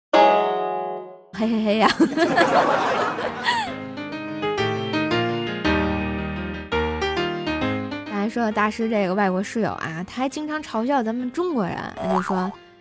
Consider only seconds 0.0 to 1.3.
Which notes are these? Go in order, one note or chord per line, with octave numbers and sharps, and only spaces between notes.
E3 F#3 G#3 G#4